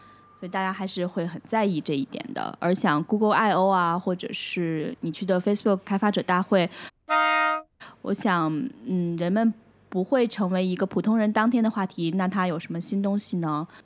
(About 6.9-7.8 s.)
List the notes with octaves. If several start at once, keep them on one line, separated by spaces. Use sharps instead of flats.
D#4 D#5 F5